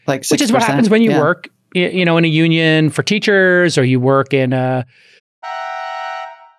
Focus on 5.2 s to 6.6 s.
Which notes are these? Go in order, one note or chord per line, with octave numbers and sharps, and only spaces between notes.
E5 F#5 G5 A#5 F#6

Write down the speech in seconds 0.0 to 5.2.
Like Which is what happens when you yeah. work, you know, in a union for teachers or you work in a,